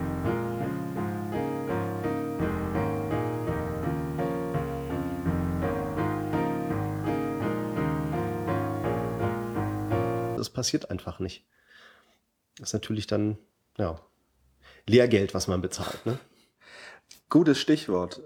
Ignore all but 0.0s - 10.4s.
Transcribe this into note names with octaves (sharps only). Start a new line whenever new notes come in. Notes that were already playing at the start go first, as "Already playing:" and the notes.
Already playing: F1 F2 D#3
A#2 G#3 F4 A#4
C#3 F3 G#3
G#2 F3 G#3
C#3 A#3 D#4 G#4
G#2 F3 C#4 A#4
C#3 A#3 D#4
F1 D#2 D#3 G#3
G#2 D#3 A#3 C#4
A#2 A#3 D#4 G#4
F1 D#2 D#3 A#3 D#4
D#2 C#3 A#3 F4
C#3 F3 A#3 C#4
C#2 C#3 A#3
F2 C#3 F3
F1 F2 D#3
G#1 G#2 D#3 A#3 C#4
G#2 D#3 G#3 F4
C#3 F3 A#3 D#4 A#4
G#1 G#2 D#3
C#3 A#3 D#4 G#4
A#2 F3 G#3 D#4 A#4
D#2 C#3 G#3 D#4 A#4
G#2 F3 A#3
G#2 D#3 C#4 F4
A#1 A#2 A#3 C#4 G#4
A#2 G#3 F4 A#4
G#1 G#2 D#3
A#2 F3 A#3 C#4 F4